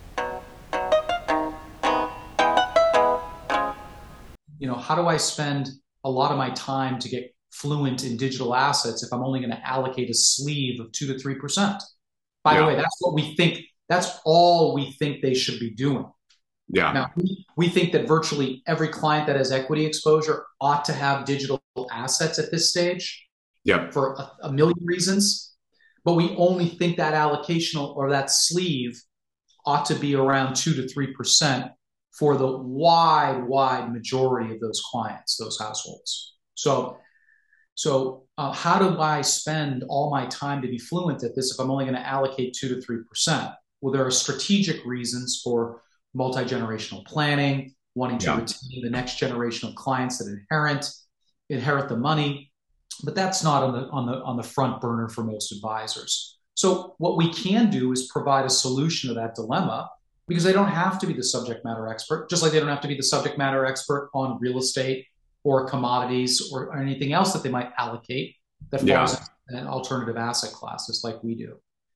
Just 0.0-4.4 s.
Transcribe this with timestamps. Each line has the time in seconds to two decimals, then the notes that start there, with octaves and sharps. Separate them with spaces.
0.18 B2 F#3
0.73 B2 F#3
0.92 D#5
1.09 F5
1.28 C3 D#3
1.83 C3 D#3 G#3 B3
2.39 E3 G#3 B3 G5
2.57 F#5
2.76 E5
2.94 E3 G#3 B3
3.50 C#3 F3 G#3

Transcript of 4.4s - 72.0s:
You know, how do I spend a lot of my time to get fluent in digital assets if I'm only going to allocate a sleeve of two to three percent? By yeah. the way, that's what we think. That's all we think they should be doing. Yeah. Now, we, think that virtually every client that has equity exposure ought to have digital assets at this stage. Yeah. For a, a million reasons. But we only think that allocational or that sleeve ought to be around two to three percent for the wide, wide majority of those clients, those households. So, so uh, how do I spend all my time to be fluent at this if I'm only going to allocate two to three percent? Well, there are strategic reasons for multi generational planning, wanting to yeah. retain the next generation of clients that inherit inherit the money, but that's not on the on the on the front burner for most advisors. So what we can do is provide a solution to that dilemma because they don't have to be the subject matter expert, just like they don't have to be the subject matter expert on real estate or commodities or, anything else that they might allocate that falls yeah. in alternative asset classes like we do.